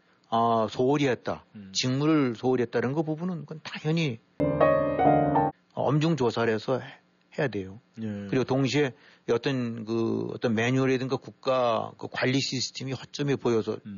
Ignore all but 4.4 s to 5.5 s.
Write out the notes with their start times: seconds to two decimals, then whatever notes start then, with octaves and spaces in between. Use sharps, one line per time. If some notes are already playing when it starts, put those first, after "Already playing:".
Already playing: E1 D2 D3 C5 D5
4.60 C#5 D#5
4.99 F#5
5.04 E1 D2 D3 D#5 F5
5.35 G5 A5